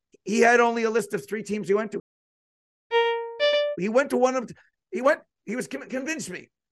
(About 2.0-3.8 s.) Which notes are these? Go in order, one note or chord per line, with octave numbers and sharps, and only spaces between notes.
A#4
D5